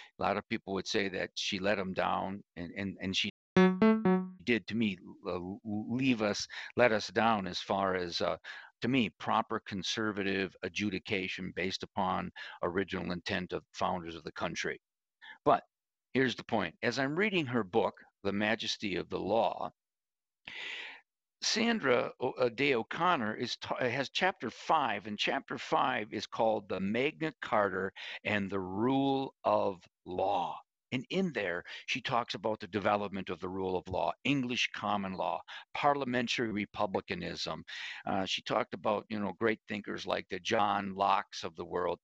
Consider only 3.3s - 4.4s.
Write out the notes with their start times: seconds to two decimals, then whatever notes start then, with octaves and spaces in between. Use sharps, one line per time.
3.56 F#3
3.82 A3
4.05 F#3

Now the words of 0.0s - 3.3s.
a lot of people would say that she let them down, and and and she